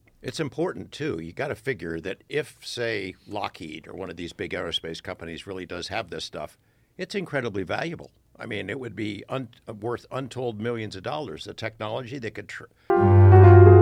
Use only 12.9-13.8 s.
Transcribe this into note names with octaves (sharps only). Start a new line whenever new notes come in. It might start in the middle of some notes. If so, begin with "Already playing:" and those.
Already playing: F4 G4
G2
F#4
F4
F#4
G#4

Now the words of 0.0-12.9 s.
It's important too. You got to figure that if, say, Lockheed or one of these big aerospace companies really does have this stuff, it's incredibly valuable. I mean, it would be un- worth untold millions of dollars. The technology that could tr-